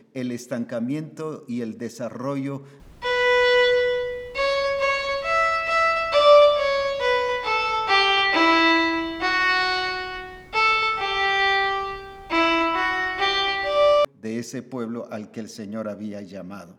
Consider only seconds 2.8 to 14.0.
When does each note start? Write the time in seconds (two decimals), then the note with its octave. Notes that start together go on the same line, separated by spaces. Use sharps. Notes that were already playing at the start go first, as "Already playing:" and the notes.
3.03 B4
4.36 C#5
4.80 C#5
5.23 E5
5.67 E5
6.12 D5
6.56 C#5
7.00 B4
7.44 A4
7.88 G4
8.33 E4
9.21 F#4
10.53 A4
10.97 G4
12.31 E4
12.75 F#4
13.19 G4
13.64 D5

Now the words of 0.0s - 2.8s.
el estancamiento y el desarrollo